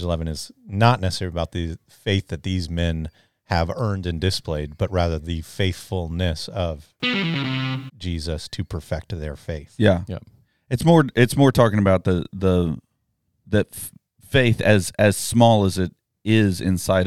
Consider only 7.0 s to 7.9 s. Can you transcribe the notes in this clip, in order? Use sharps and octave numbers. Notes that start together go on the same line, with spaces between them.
B3
G3
E3
C#3
C3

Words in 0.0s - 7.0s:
11 is not necessarily about the faith that these men have earned and displayed, but rather the faithfulness of